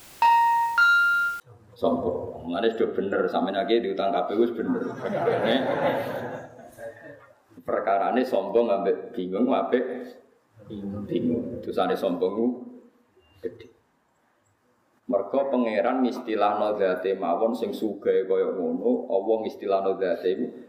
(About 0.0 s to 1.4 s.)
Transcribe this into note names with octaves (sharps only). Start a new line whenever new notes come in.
A#5
F6